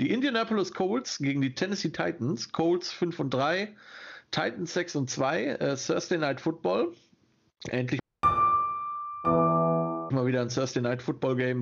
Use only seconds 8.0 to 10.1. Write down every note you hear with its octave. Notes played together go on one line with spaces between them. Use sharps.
D6
E2 D6